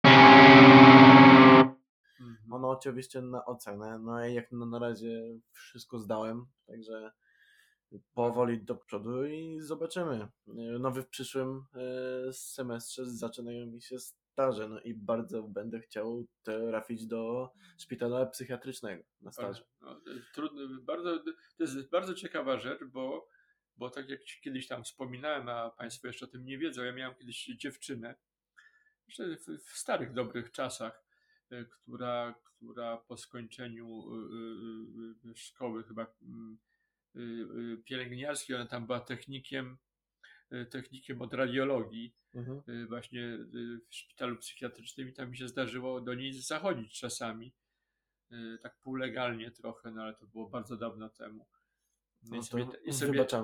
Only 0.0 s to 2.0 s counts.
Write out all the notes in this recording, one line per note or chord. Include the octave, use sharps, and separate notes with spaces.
C3 C#4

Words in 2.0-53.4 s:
Mhm. Ono oczywiście na ocenę, no i jak na, na razie wszystko zdałem, także powoli do przodu i zobaczymy. Nowy w przyszłym e, semestrze zaczynają mi się staże, no i bardzo będę chciał trafić do szpitala psychiatrycznego na staże. No, to jest trudno, bardzo, to jest bardzo ciekawa rzecz, bo, bo tak jak kiedyś tam wspominałem, a Państwo jeszcze o tym nie wiedzą, ja miałem kiedyś dziewczynę, jeszcze w, w starych, dobrych czasach, y, która, która po skończeniu y, szkoły chyba mm, pielęgniarskiej, ona tam była technikiem, y, technikiem od radiologii, Mhm. y, właśnie y, w szpitalu psychiatrycznym i tam mi się zdarzyło do niej zachodzić czasami. y, Tak półlegalnie trochę, no ale to było bardzo dawno temu. No i, sobie, i, sobie,